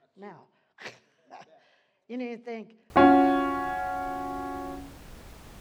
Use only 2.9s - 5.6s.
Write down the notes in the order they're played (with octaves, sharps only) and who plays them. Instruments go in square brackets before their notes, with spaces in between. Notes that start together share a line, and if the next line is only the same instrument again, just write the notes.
[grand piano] C#4 F4 F#4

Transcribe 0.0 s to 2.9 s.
now. you know, you think,